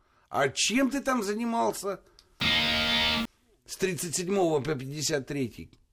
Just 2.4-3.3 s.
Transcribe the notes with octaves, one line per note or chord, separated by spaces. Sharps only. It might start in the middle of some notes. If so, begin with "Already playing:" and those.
A#3 D#4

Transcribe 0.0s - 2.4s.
А чем ты там занимался